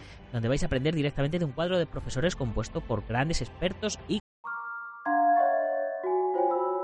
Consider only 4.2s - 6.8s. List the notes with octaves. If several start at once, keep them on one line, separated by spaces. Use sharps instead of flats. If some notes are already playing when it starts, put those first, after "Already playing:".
A#5 C#6 D6 F6
D4 F5 F#5 A#5 C6 G#6
C#5 D#5 E5 F#5 C#6 A6
F#4 G#5
F4 C5 C#5 G5 G#5
F#4 B5 E6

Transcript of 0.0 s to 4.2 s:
donde vais a aprender directamente de un cuadro de profesores compuesto por grandes expertos y